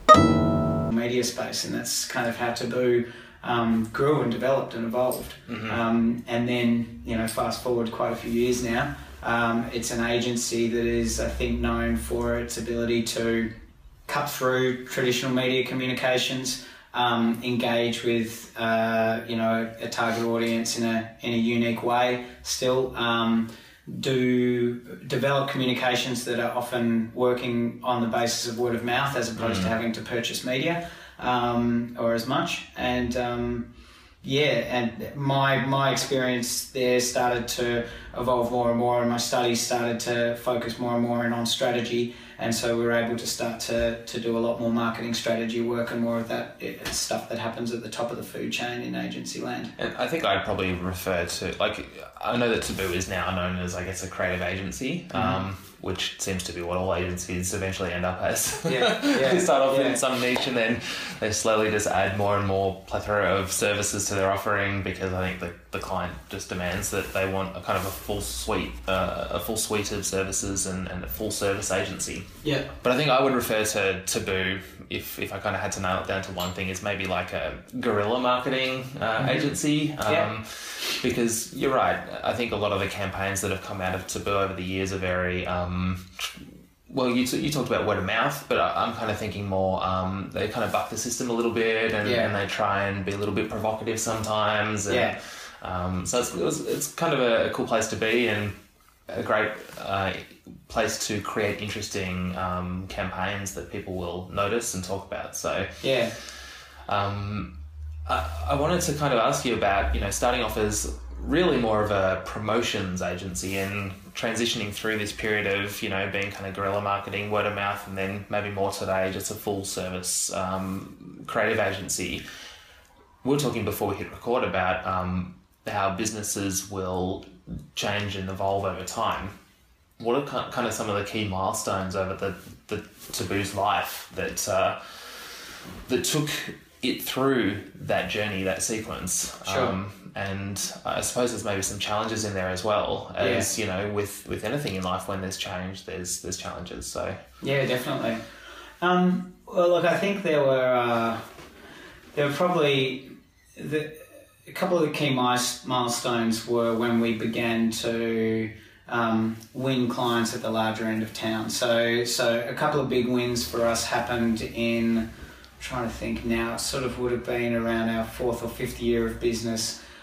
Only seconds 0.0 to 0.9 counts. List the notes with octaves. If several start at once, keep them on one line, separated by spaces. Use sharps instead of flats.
D#5
F#1 E2 D#3 E5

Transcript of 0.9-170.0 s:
media space. And that's kind of how Taboo um, grew and developed and evolved. Um, and then, you know, fast forward quite a few years now, um, it's an agency that is, I think, known for its ability to cut through traditional media communications, um, engage with uh, you know a target audience in a in a unique way. Still, um, do develop communications that are often working on the basis of word of mouth as opposed to having to purchase media um, or as much. And um, yeah, and my my experience there started to evolve more and more, and my studies started to focus more and more in on strategy. And so we were able to start to, to do a lot more marketing strategy work and more of that eh, stuff that happens at the top of the food chain in agency land. And I think I'd probably refer to, like, I know that Taboo is now known as, I guess, a creative agency. Mm-hmm. Um, which seems to be what all agencies eventually end up as. Yeah, yeah they start off yeah. in some niche and then they slowly just add more and more plethora of services to their offering because I think the, the client just demands that they want a kind of a full suite, uh, a full suite of services and, and a full service agency. Yeah. But I think I would refer to Taboo if, if I kind of had to nail it down to one thing is maybe like a guerrilla marketing uh, mm-hmm. agency. Um, yeah. Because you're right. I think a lot of the campaigns that have come out of Taboo over the years are very um, um, well, you, t- you talked about word of mouth, but I- am kind of thinking more they kind of buck the system a little bit and, yeah. and, they try and be a little bit provocative sometimes. And, yeah. Um, so it's, it was, it's kind of a, a, cool place to be and a great uh, place to create interesting um, campaigns that people will notice and talk about. So yeah. Um, I, I wanted to kind of ask you about you know starting off as really more of a promotions agency and transitioning through this period of you know being kind of guerrilla marketing word of mouth and then maybe more today just a full service um, creative agency we were talking before we hit record about um, how businesses will change and evolve over time what are kind of some of the key milestones over the, the taboo's life that uh, that took it through that journey, that sequence. Sure. Um, and I suppose there's maybe some challenges in there as well as yeah. you know with with anything in life when there's change, there's there's challenges. So yeah, definitely. Um, well, look, I think there were uh, there were probably the, a couple of the key milestones were when we began to um, win clients at the larger end of town. So so a couple of big wins for us happened in trying to think now, it sort of would have been around our fourth or fifth year of business,